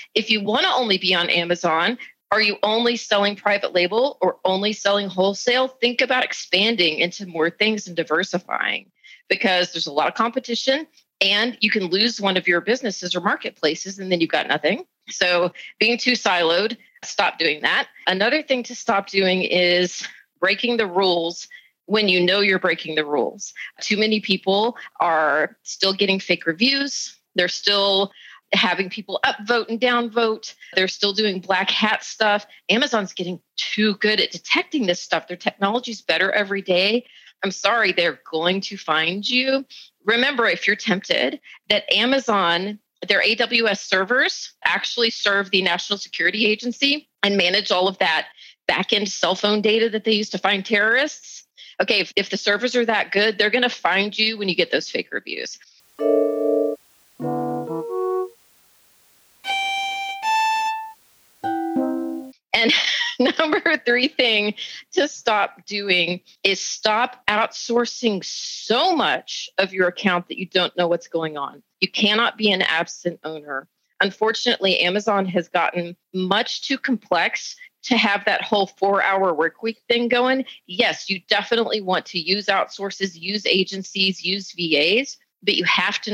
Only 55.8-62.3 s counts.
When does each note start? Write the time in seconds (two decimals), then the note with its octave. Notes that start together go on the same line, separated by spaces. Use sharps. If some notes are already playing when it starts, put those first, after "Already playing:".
55.99 D4 A4 A#4 C#5 D#5 E5
57.20 D3 B3 E4 B4
57.67 E3 A#4
57.88 F#4
59.45 G5
60.23 A5
61.44 E4 E5 F#5 G5
61.76 C4 D#4